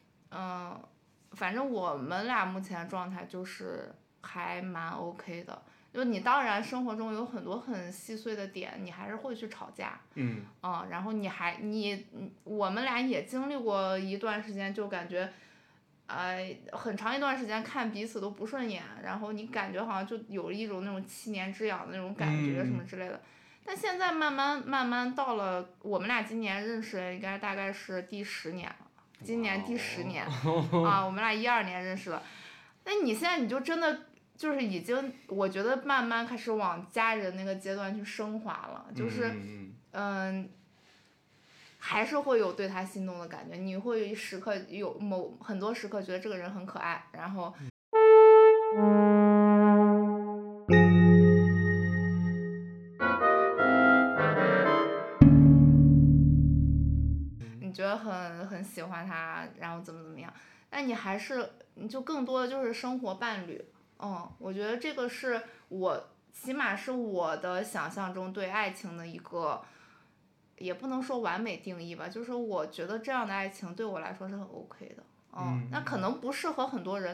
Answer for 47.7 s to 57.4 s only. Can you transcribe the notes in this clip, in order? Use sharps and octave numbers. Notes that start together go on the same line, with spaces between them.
A4
G#3
G2 F3 G#4 A#6
F2 A2 A#3 C#4 B4
A#3 F4 G4 D#5
G#2 E3 C4 E5 F5
E2 G#2 D#3 G3 A3
D3 D#3 F#3 G3 A#3 C4
D4 E4 G#4 A4 C6
D1 D3 A#3 C#4